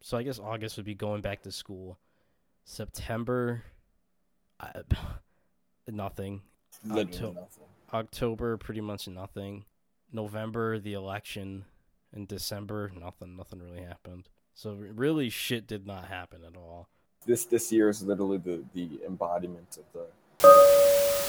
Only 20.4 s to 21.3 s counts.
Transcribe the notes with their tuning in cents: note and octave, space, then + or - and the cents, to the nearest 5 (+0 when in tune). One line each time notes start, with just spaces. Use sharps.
C#5 +40 D#6 +0